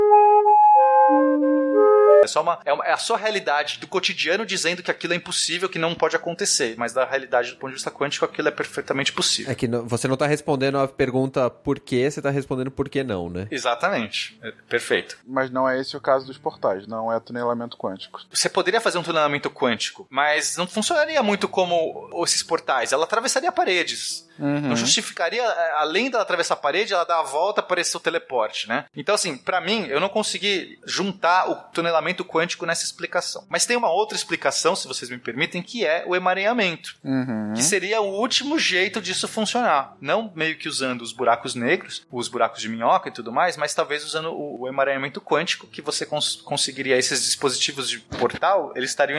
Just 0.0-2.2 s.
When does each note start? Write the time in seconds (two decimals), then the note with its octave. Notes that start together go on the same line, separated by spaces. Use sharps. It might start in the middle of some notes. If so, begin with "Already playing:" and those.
Already playing: G#4
0.10 G#5
0.42 G#5
0.75 C5
1.08 D4
1.40 C5
1.72 G#4
2.06 D5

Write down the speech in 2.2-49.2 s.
É só uma, é, uma- é a sua realidade do cotidiano dizendo que aquilo é impossível, que não pode acontecer. Mas da realidade do ponto de vista quântico, aquilo é perfeitamente possível. É que não- você não tá respondendo a pergunta por quê, você tá respondendo por que não, né? Exatamente. É, perfeito. Mas não é esse o caso dos portais, não é tunelamento quântico. Você poderia fazer um tunelamento quântico, mas não funcionaria muito como esses portais. Ela atravessaria paredes. Uhum. Não justificaria, eh, além dela atravessar a parede, ela dar a volta para esse seu teleporte, né? Então, assim, pra mim, eu não consegui juntar o tunelamento quântico nessa explicação. Mas tem uma outra explicação, se vocês me permitem, que é o emaranhamento. Uhum. Que seria o último jeito disso funcionar. Não meio que usando os buracos negros, os buracos de minhoca e tudo mais, mas talvez usando o, emaranhamento quântico, que você cons- conseguiria esses dispositivos de portal, eles estariam